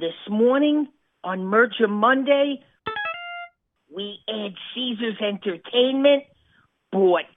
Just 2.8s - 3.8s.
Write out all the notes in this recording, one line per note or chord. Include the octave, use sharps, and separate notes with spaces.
A4
G#5
E5
F5